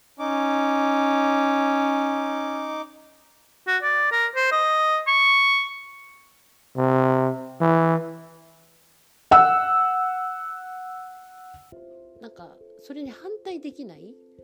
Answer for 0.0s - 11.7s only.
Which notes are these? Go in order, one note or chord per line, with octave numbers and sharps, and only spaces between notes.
C#4 D#4 D6
F#4
D5
A#4
C5
D#5
C#6
C3
E3
F#5 E6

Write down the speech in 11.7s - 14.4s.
なんかそれに反対できない、